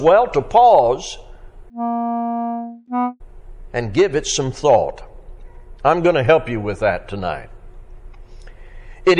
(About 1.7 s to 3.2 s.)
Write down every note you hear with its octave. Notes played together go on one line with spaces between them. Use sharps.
A#3
B3